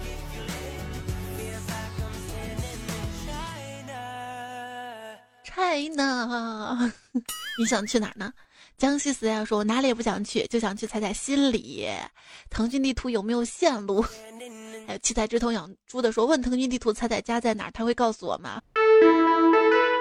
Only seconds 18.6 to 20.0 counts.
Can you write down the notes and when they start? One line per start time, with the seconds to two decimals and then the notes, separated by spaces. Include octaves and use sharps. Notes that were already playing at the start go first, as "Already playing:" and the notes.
18.76 A4
19.01 E4
19.27 E4
19.53 A4
19.71 B4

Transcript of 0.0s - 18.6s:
嗨呢，你想去哪儿呢？江西死要说，我哪里也不想去，就想去踩踩心里。腾讯地图有没有线路？还有七彩之头养猪的说，问腾讯地图踩踩家在哪儿，他会告诉我吗？